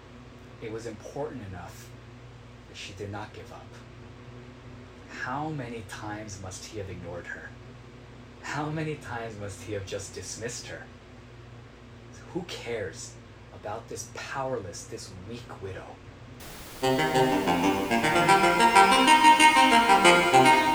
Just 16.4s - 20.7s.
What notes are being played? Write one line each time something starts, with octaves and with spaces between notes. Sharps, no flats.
C3
D#3
C3
G2
F2
G2
A#2
D#3
F3
G3
F3
A#3
G3
C4
D#4
D#4
D#4
C4
A#3
G3
F3
C3
D#4
D#4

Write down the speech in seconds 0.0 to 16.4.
it was important enough that she did not give up. How many times must he have ignored her? How many times must he have just dismissed her? Who cares about this powerless, this weak widow?